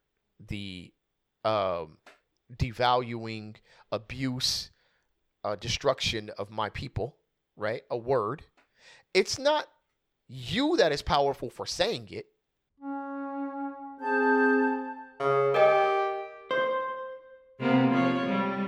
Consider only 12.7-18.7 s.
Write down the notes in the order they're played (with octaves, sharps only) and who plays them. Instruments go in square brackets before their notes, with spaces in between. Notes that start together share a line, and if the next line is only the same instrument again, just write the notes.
[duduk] C#4
[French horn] C4 [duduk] G#4 [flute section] A5 G6
[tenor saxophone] C#3
[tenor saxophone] G4 [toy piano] A#4 D#5 G5
[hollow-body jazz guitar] C5
[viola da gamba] C3 A#3 B3
F3 C#5
G3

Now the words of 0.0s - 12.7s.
the um, devaluing abuse, uh, destruction of my people, right? A word. It's not you that is powerful for saying it.